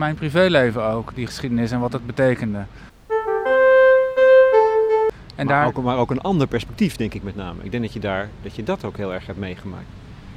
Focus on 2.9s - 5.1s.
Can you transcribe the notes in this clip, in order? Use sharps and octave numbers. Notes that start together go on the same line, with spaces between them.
A4
G4
C5
C5
A4
A4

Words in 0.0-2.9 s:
mijn privéleven ook, die geschiedenis en wat dat betekende.